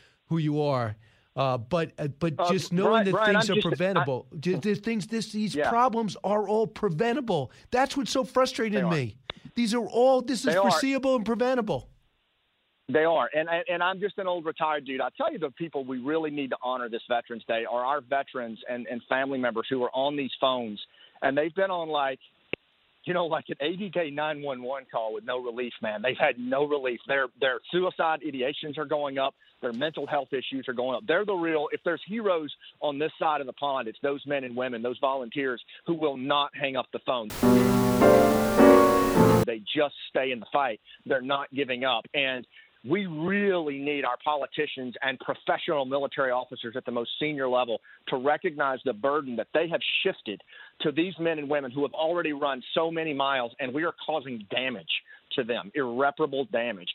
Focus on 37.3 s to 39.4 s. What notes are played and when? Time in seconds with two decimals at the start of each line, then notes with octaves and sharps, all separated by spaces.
37.43 B2 G3 B3
38.00 A3 D4 G4 C5 F5
38.58 A#3 C#4 F#4 B4 D5
39.15 A#2 F3 A3